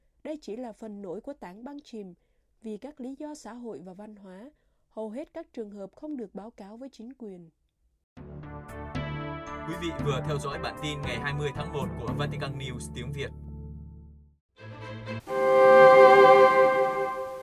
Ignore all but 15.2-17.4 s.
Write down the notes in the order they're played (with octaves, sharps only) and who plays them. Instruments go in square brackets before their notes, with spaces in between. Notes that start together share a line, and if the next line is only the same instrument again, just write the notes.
[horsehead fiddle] G4 C5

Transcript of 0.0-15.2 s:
đây chỉ là phần nổi của tảng băng chìm, vì các lý do xã hội và văn hóa, hầu hết các trường hợp không được báo cáo với chính quyền. Quý vị vừa theo dõi bản tin ngày 20 tháng 1 của Vatican News tiếng Việt.